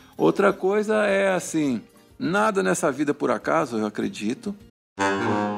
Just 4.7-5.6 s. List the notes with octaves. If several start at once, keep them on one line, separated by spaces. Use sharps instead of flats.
G2
A#2
G#2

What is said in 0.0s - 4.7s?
Outra coisa é assim, nada nessa vida por acaso, eu acredito.